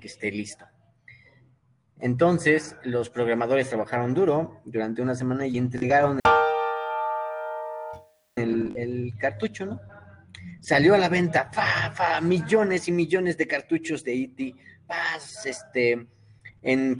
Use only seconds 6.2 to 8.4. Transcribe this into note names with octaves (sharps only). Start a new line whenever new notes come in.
A#4 D#5 G5 A5 D6 F6